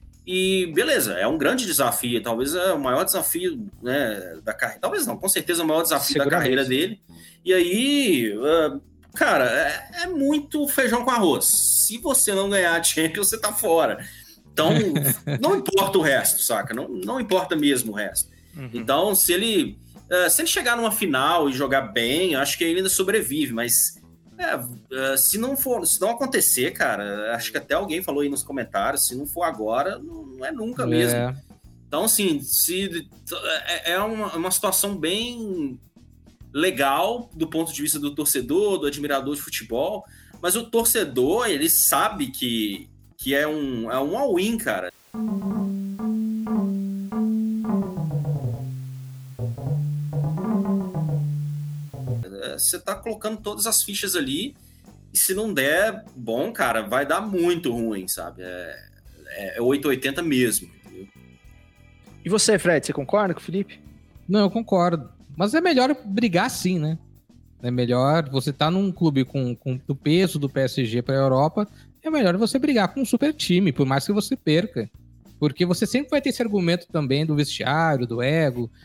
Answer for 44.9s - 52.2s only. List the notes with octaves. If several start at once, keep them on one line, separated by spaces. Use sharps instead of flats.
A3
G3
G3
A3
G3
A3
A3
G3
A3
A3
G3
F#3
D#3
D3
D3
C3
A#2
C3
A#2
C3
D3
D3
D#3
F#3
A3
G3
G3
F#3
D#3
D3
C3
A#2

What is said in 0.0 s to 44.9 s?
E beleza, é um grande desafio, talvez é o maior desafio né, da carreira. Talvez não, com certeza é o maior desafio da carreira dele. E aí, uh, cara, é, é, muito feijão com arroz. Se você não ganhar a Champions, você tá fora. Então, não importa o resto, saca? Não, não importa mesmo o resto. Uhum. Então, se ele, uh, se ele chegar numa final e jogar bem, acho que ele ainda sobrevive, mas é, uh, se não for, se não acontecer, cara, acho que até alguém falou aí nos comentários, se não for agora, não, não é nunca é. mesmo. Então, assim, se, é, é uma, uma situação bem legal do ponto de vista do torcedor, do admirador de futebol, mas o torcedor, ele sabe que, que é um, é um all-in, cara.